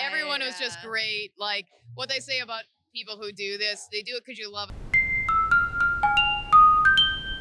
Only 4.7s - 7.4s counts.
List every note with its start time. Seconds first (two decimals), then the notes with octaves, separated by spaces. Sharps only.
4.94 C7
5.29 E6
5.51 F6
5.80 F6
6.03 G#5
6.17 F7
6.53 D#6
6.85 G6
6.97 G7